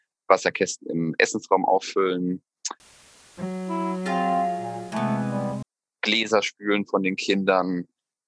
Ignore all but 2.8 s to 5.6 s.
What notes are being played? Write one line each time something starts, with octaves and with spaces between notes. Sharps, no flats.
F#3
E4
G#3 C4 F4 F5
A#2
C3 E3 G#3 A3 B3
G3